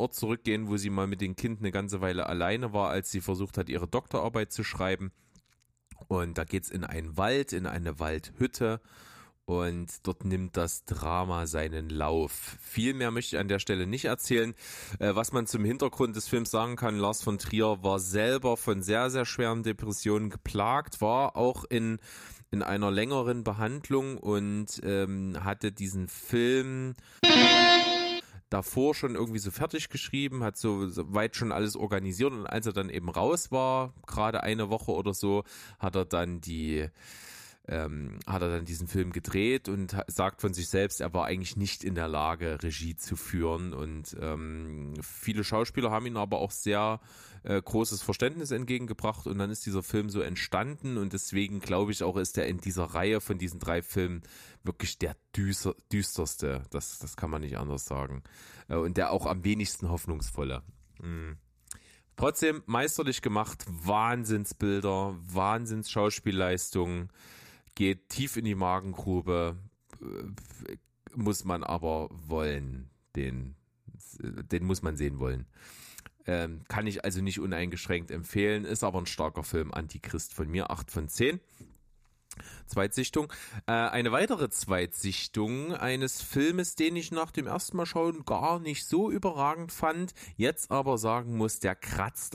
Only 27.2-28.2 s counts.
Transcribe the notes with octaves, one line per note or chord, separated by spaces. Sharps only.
F4
D#4
B3
F4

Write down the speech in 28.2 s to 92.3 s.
davor schon irgendwie so fertig geschrieben, hat so, so weit schon alles organisiert und als er dann eben raus war, gerade eine Woche oder so, hat er dann die ähm, hat er dann diesen Film gedreht und sagt von sich selbst, er war eigentlich nicht in der Lage, Regie zu führen. Und ähm, viele Schauspieler haben ihm aber auch sehr äh, großes Verständnis entgegengebracht und dann ist dieser Film so entstanden und deswegen glaube ich auch, ist er in dieser Reihe von diesen drei Filmen wirklich der düster, düsterste. Das, das kann man nicht anders sagen. Äh, und der auch am wenigsten hoffnungsvolle. Mhm. Trotzdem meisterlich gemacht, Wahnsinnsbilder, Wahnsinns-Schauspielleistungen geht tief in die Magengrube, äh, muss man aber wollen, den, den muss man sehen wollen. Ähm, kann ich also nicht uneingeschränkt empfehlen, ist aber ein starker Film, Antichrist von mir, 8 von 10. Zweitsichtung. Äh, eine weitere Zweitsichtung eines Filmes, den ich nach dem ersten Mal schauen gar nicht so überragend fand, jetzt aber sagen muss, der kratzt